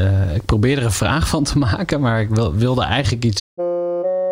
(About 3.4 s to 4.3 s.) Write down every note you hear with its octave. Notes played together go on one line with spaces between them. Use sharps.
F3
F#3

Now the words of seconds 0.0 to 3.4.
Uh, ik probeer er een vraag van te maken, maar ik wil, wilde eigenlijk iets